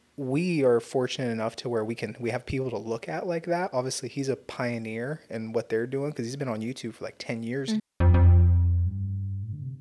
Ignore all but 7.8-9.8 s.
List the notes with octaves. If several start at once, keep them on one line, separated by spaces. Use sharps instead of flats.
F2
F2
G2
A2
D3
C3